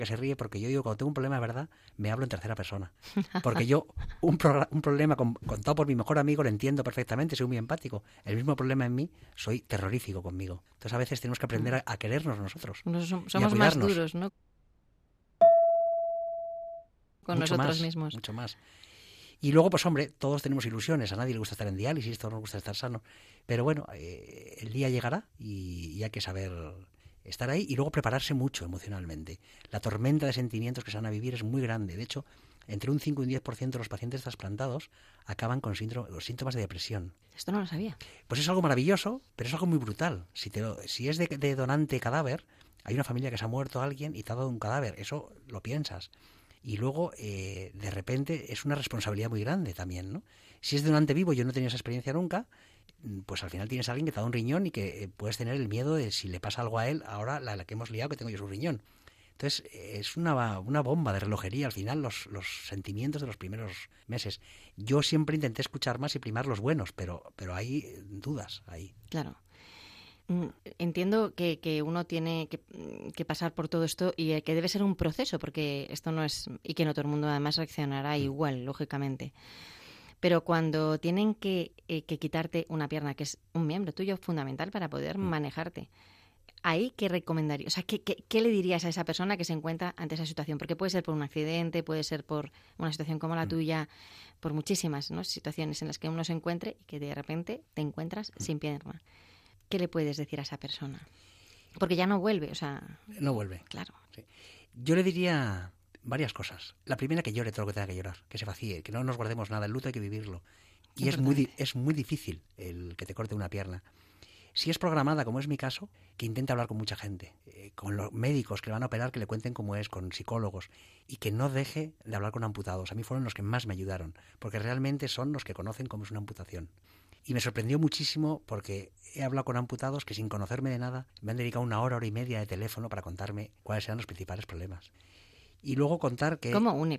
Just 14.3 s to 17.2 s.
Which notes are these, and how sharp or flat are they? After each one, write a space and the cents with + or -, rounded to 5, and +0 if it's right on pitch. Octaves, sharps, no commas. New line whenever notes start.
E5 +30